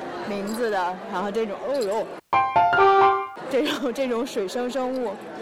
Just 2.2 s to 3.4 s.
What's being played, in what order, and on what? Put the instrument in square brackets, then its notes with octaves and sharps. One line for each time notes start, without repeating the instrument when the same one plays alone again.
[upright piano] G5 C6
F5 A5
F6
[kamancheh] G4 [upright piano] A5 D6
[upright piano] G5 C6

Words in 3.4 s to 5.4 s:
这种这种水生生物，